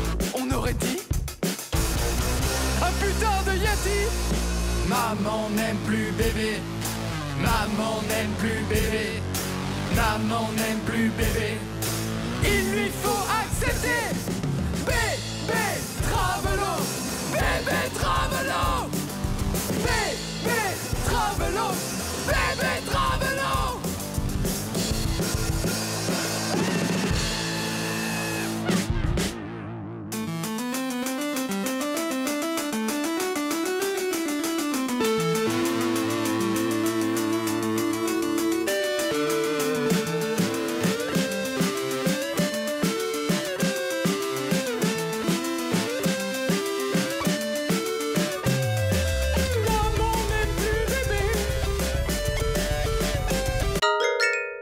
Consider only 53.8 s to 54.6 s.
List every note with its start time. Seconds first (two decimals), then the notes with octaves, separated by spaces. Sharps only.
53.82 G#4 D#5 A#5 D#6 F6
54.00 A#4 B4 C#5 C7
54.20 F6 A6 A#6 C#7 E7
54.33 D#7